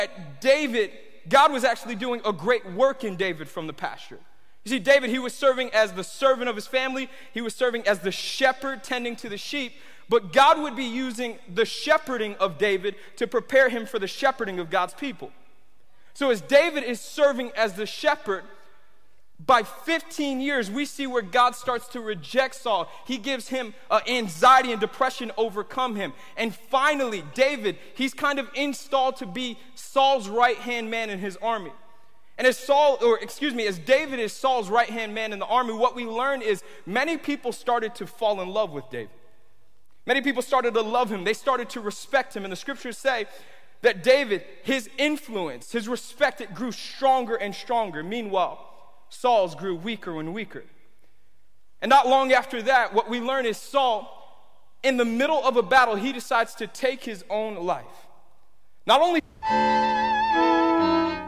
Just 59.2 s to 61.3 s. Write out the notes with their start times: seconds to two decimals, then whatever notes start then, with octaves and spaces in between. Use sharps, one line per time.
59.44 D2 C5 A5 B5
60.31 B3 E4 A4
60.77 F#2 D#4